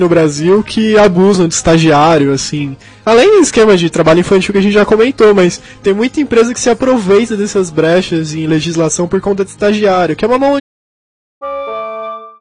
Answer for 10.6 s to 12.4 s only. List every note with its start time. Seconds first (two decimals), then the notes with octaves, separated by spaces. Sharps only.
11.42 C#4 D6
11.67 A3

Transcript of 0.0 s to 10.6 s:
no Brasil que abusam de estagiário, assim. Além do esquema de trabalho infantil que a gente já comentou, mas tem muita empresa que se aproveita dessas brechas em legislação por conta de estagiário, que é uma mão